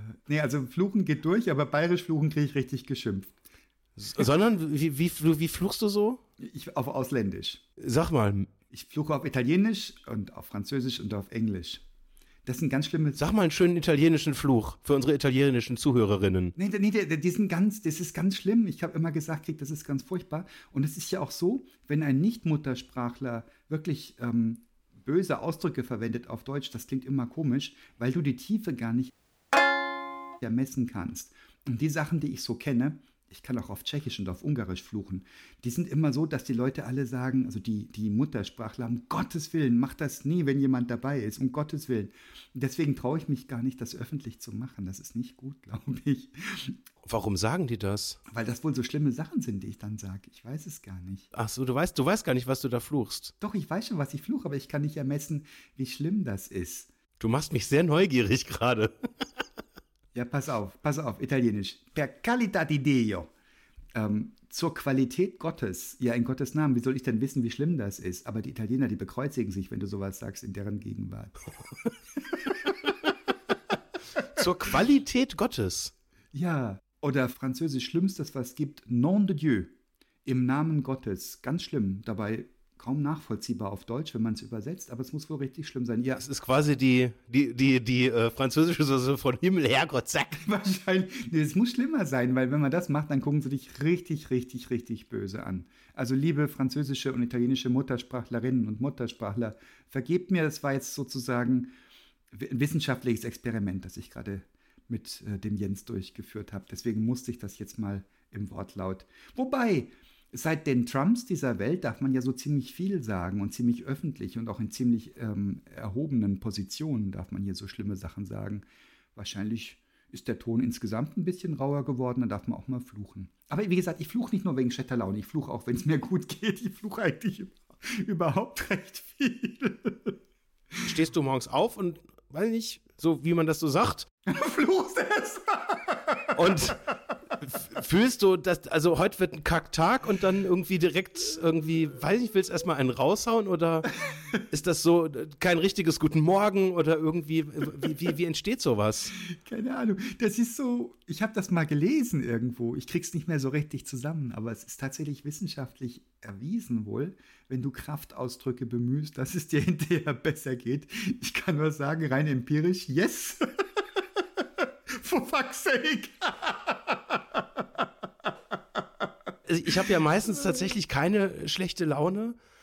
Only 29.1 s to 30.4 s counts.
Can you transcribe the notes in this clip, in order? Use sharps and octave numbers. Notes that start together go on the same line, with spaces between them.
C#4 F4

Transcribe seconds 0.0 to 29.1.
Nee, also Fluchen geht durch, aber bayerisch Fluchen kriege ich richtig geschimpft. Sondern wie, wie, wie fluchst du so? Ich, auf Ausländisch. Sag mal, Ich fluche auf Italienisch und auf Französisch und auf Englisch. Das sind ganz schlimme sag mal einen schönen italienischen Fluch für unsere italienischen Zuhörerinnen. Nee, nee, die, die sind ganz, das ist ganz schlimm. Ich habe immer gesagt, krieg, das ist ganz furchtbar. Und es ist ja auch so, wenn ein Nicht-Muttersprachler wirklich ähm, böse Ausdrücke verwendet auf Deutsch, das klingt immer komisch, weil du die Tiefe gar nicht